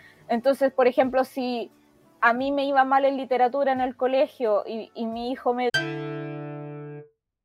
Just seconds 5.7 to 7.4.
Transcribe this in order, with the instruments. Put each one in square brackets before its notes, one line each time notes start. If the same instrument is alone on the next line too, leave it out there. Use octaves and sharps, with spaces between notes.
[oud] D3 E4 E5 [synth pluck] G6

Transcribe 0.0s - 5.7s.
Entonces, por ejemplo, si a mí me iba mal en literatura en el colegio y, y mi hijo me